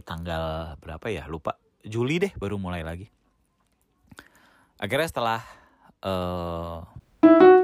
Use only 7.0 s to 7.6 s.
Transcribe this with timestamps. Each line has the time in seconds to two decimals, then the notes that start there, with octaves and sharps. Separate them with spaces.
7.23 E4
7.40 F#4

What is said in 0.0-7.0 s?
tanggal berapa ya? Lupa. Juli deh baru mulai lagi. Akhirnya setelah uh,